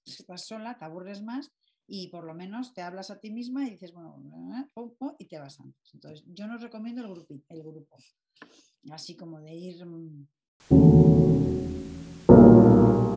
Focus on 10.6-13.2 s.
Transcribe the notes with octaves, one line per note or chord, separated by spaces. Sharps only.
E1 D#2 C#3 F#3 A3
B1 A#2 G3 A#3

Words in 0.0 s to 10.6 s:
estás sola, te aburres más y por lo menos te hablas a ti misma y dices, bueno, y te vas antes. Entonces, yo no recomiendo el grupo, el grupo. Así como de ir... Mm,